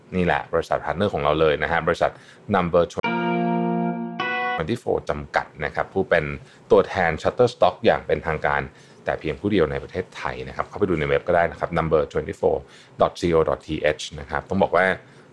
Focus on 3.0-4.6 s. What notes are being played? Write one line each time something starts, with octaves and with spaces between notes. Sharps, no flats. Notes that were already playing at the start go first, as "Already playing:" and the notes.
F3 A#3 A#4
F#4 B4